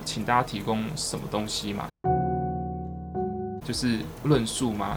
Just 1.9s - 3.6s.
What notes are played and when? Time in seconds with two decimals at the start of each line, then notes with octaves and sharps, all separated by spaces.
2.04 D#2 C#3 F3 F#4 F#5
3.14 G#2 F#3 F#4 F#5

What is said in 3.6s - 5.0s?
就是论述嘛？